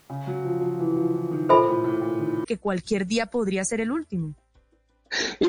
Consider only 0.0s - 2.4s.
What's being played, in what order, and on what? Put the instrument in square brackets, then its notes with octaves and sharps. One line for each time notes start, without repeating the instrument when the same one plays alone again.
[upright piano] C#3
F#3
F3
F3
E3
F3
E3
D#3
[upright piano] A#2 [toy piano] A4 C5 E5 G#5 B5
[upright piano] A2
A2
A#2
D#3